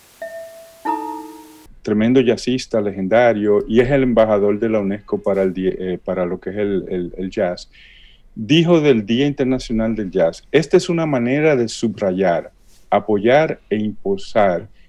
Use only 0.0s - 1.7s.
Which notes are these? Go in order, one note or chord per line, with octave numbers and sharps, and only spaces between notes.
E5
D#4 E4 A4 A#5 D#6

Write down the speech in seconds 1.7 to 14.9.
tremendo jazzista legendario y es el embajador de la UNESCO para, el, para lo que es el, el, jazz, dijo del Día Internacional del Jazz, esta es una manera de subrayar, apoyar e impulsar